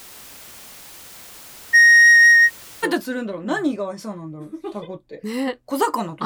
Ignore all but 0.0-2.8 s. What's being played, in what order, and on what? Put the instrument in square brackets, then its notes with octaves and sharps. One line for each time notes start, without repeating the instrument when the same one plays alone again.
[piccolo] A#6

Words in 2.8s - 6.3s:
やろうって釣るんだろう何が餌なんだろう？タコって。ね小魚とか。